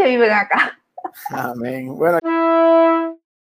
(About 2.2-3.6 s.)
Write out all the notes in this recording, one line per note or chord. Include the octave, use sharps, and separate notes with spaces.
E4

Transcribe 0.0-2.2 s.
viven acá. Amén. Bueno,